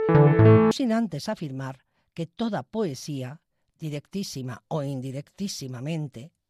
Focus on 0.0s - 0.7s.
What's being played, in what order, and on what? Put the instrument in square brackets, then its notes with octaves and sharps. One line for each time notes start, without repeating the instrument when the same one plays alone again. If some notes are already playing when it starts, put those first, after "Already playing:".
Already playing: [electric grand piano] A4
E3
[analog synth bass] D3
[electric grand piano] A4
[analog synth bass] A2
[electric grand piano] A3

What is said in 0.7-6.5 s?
sin antes afirmar que toda poesía, directísima o indirectísimamente,